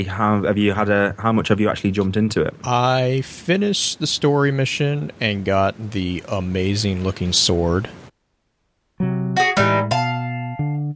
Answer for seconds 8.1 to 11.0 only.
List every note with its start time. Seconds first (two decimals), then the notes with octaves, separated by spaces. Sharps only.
9.00 C3 F#3
9.36 F#4 G#4
9.57 A2 E3 G3 G#3 D#4
9.91 B2 F5 A5
10.59 D3